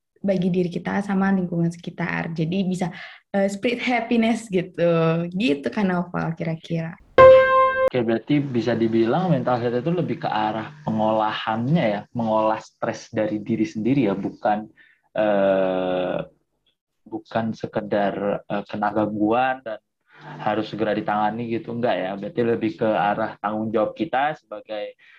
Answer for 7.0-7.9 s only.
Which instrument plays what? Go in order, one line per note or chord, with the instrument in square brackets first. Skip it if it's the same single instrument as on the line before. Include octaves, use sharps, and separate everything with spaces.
[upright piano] C5